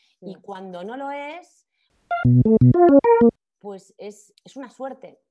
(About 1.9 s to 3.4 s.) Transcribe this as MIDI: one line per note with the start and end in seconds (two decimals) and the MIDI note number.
2.11 2.23 77
2.25 2.41 47
2.45 2.57 57
2.61 2.71 47
2.74 2.89 65
2.89 2.99 61
3.04 3.21 70
3.21 3.29 58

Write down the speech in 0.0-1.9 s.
y cuando no lo es,